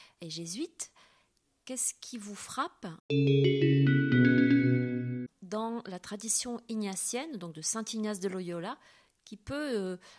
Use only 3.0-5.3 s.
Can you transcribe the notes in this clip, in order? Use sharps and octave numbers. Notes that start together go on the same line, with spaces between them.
C#3 A4
G#4
F#4
C#3 E4
B3
B2 B3
C#4
C#4
C#4
B2